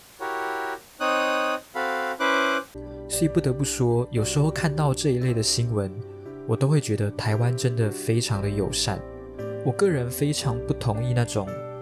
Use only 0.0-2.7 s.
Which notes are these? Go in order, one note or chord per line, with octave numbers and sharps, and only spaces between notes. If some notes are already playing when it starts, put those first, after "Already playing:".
E4 F#4 G4 A#4 C#5
C4 D#4 C#5 D#6 F#6
C4 F#4 A4 F5 B5
C#4 E4 B4 C5 D6 F#6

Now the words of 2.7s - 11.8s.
所以不得不说，有时候看到这一类的新闻，我都会觉得台湾真的非常的友善。我个人非常不同意那种